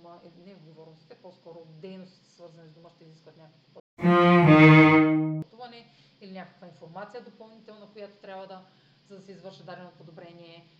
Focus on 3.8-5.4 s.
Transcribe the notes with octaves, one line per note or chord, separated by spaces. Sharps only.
F3
D#3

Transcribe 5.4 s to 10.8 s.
пътуване или някаква информация допълнителна, която трябва да за да се извърши дадено подобрение,